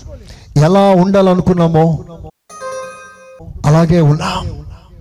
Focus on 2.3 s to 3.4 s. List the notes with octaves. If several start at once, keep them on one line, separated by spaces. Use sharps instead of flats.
D#5
C5
C5
D#6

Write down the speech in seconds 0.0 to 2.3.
ఎలా ఉండాలనుకున్నామో